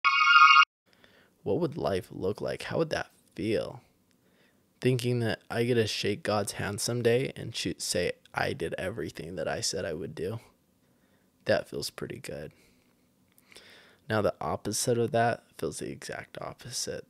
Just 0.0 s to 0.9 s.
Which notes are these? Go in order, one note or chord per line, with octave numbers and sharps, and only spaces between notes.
C#6 D#6 F6